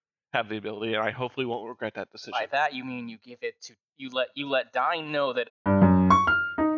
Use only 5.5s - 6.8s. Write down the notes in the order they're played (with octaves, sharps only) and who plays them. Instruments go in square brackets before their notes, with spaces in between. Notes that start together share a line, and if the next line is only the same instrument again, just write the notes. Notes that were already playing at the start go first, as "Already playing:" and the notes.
[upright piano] G2
F#2
C#6
F6
D#4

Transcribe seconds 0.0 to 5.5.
have the ability, and I hopefully won't regret that decision. By that you mean you give it to you let you let Dine know that